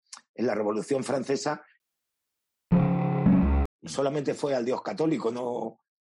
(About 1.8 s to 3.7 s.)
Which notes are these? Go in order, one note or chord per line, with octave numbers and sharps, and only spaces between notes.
C#3 F3
F#3 G#3 A3 C#4
C#2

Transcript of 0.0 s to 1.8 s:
en la Revolución Francesa,